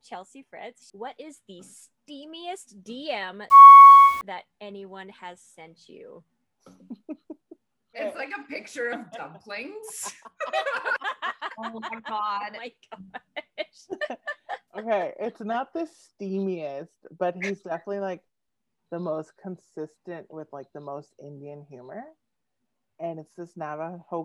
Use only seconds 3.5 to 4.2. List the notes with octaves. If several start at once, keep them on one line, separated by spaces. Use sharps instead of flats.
C#6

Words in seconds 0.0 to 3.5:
Chelsea Fritz. What is the steamiest DM